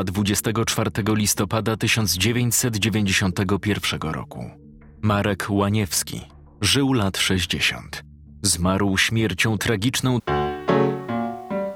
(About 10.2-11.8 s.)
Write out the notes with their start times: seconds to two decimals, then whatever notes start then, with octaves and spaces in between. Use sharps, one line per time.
10.27 D2 F#4
10.68 C#3 F#3 A3
11.09 A#2
11.50 G3